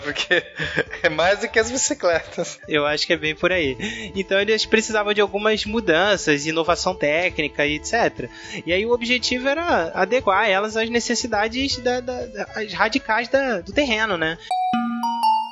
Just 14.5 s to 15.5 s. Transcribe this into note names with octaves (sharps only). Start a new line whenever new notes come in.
F#5
A#3
A#5
A5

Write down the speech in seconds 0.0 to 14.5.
Porque é mais do que as bicicletas. Eu acho que é bem por aí. Então eles precisavam de algumas mudanças, inovação técnica e etc. E aí o objetivo era adequar elas às necessidades da, da, radicais da, do terreno, né?